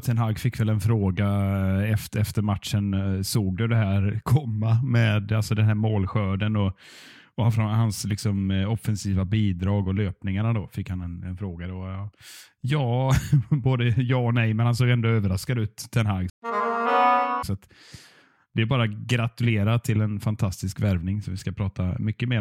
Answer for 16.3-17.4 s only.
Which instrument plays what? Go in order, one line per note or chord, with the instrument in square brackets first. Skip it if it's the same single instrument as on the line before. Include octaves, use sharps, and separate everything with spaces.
[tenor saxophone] A#3
G#3
A#3
[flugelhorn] B3 [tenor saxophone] C#4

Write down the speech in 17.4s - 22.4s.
Så det är bara att gratulera till en fantastisk värvning som vi ska prata mycket mer